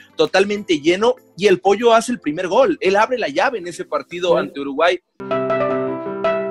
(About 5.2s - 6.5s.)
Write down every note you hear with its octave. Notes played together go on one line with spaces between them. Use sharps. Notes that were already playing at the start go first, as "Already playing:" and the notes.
Already playing: C3 G3
C3 E5
C3 E5
D5
C3 E5
E4
G3
G3 E5